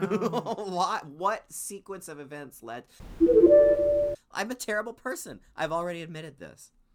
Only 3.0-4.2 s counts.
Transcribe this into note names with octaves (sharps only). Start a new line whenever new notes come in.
E4
B4
A4
F4
D5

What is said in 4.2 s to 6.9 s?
I'm a terrible person. I've already admitted this.